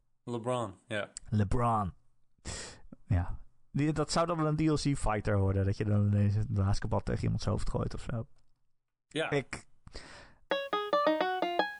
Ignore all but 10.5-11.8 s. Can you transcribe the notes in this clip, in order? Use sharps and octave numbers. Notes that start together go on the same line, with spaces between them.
C#5
G#4
D5
D#4
F#4
F4
G#5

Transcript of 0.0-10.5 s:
LeBron, ja. LeBron. Ja. Die, dat zou dan wel een DLC-fighter worden. Dat je dan ineens een basketbal tegen iemands hoofd gooit of zo. Ja, Ik,